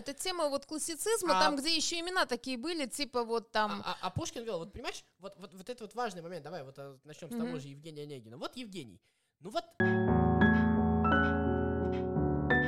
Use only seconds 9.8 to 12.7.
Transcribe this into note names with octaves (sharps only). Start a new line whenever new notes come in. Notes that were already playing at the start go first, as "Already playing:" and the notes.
Already playing: A2 F#3 G#6
E2
A3 G#6
E2
E6
C#4 F#6
B2
F#3
D2
B3 A6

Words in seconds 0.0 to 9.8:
это тема вот классицизма, А- там, где еще имена такие были, типа вот там... А, а- а Пушкин вел, вот понимаешь, вот, вот, вот это вот важный момент, давай вот а, начнем с Мгм. того же Евгения Онегина. Вот Евгений, ну вот